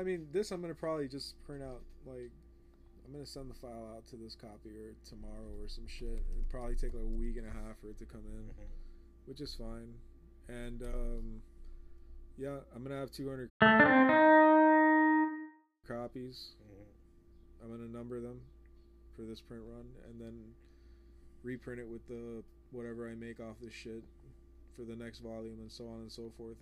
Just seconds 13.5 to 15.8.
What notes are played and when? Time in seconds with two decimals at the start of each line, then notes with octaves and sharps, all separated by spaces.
13.62 A3
13.80 D4
13.86 C4
14.09 D#4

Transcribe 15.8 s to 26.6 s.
copies. Mhm. I'm gonna number them for this print run, and then reprint it with the whatever I make off this shit for the next volume, and so on and so forth,